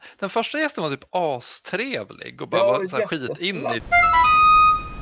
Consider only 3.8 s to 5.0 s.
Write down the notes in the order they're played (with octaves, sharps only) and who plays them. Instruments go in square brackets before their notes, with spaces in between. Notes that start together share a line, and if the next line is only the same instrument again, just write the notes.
[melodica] F5
E6
B5
D#6